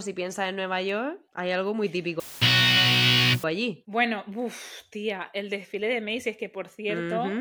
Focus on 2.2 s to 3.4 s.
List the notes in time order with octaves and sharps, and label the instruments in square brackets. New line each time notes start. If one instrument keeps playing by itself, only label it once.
[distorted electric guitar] B1 F#4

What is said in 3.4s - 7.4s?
allí. Bueno, uff, tía, el desfile de Macy's, que por cierto,